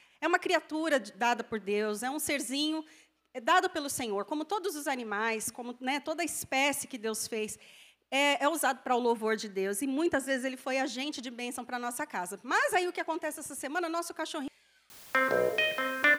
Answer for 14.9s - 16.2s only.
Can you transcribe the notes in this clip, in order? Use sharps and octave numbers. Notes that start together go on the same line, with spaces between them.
C4
B1
D#5
C4
D4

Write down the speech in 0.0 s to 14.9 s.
É uma criatura dada por Deus, é um serzinho é dado pelo Senhor, como todos os animais, como né, toda espécie que Deus fez. É, é, usado para o louvor de Deus. E muitas vezes ele foi agente de bênção para a nossa casa. Mas aí o que acontece essa semana, nosso cachorrinho